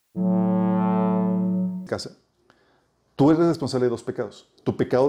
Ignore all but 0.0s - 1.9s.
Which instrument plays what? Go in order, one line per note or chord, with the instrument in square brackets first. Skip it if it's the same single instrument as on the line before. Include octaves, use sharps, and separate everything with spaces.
[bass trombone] A2 [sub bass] F#3